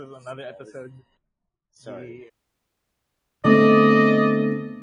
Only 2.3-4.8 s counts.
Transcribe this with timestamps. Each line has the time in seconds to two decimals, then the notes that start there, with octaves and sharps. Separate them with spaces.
3.44 D3 A3 B3 C4 D5 D#5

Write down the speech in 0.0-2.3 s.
is another episode. Sorry.